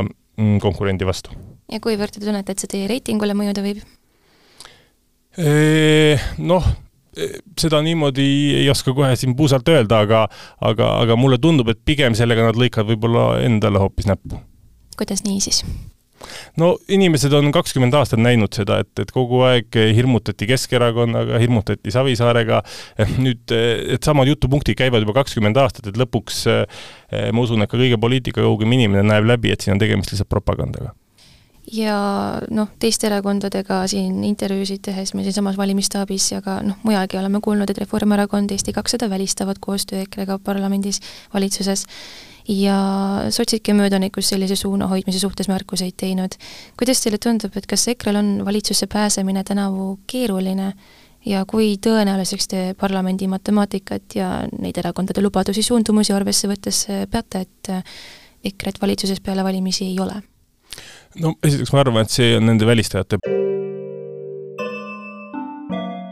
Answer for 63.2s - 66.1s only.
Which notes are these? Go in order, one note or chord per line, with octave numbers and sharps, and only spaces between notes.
D3 G3 G4 A#4 C5 D5
G#3 B4 D5 C6 D6 E7
C4 D4
F#3 A#3 B4 E5 F5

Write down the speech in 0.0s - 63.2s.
mm, konkurendi vastu. ja kuivõrd te tunnete, et see teie reitingule mõjuda võib? Noh, seda niimoodi ei oska kohe siin puusalt öelda, aga aga, aga mulle tundub, et pigem sellega nad lõikavad võib-olla endale hoopis näppu. kuidas nii siis? no inimesed on kakskümmend aastat näinud seda, et, et kogu aeg hirmutati Keskerakonnaga, hirmutati Savisaarega, nüüd, et samad jutupunktid käivad juba kakskümmend aastat, et lõpuks ma usun, et ka kõige poliitikaõugem inimene näeb läbi, et siin on tegemist lihtsalt propagandaga ja noh, teiste erakondadega siin intervjuusid tehes me siinsamas valimisstaabis ja ka noh, mujalgi oleme kuulnud, et Reformierakond, Eesti kakssada välistavad koostöö EKRE-ga parlamendis, valitsuses, ja sotsidki on möödanikus sellise suuna hoidmise suhtes märkuseid teinud. kuidas teile tundub, et kas EKRE-l on valitsusse pääsemine tänavu keeruline ja kui tõenäoliseks te parlamendi matemaatikat ja neid erakondade lubadusi, suundumusi arvesse võttes peate, et EKRE-t valitsuses peale valimisi ei ole? No esiteks ma arvan, et see on nende välistajate